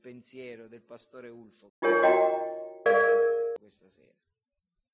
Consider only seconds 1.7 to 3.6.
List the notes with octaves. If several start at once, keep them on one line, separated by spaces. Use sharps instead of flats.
D#4 F4 G4 A#4 C#5 G#5
F#4 D#5 G5 A#5
G#4 A#4 D5 F5
A#4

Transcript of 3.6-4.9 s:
questa sera.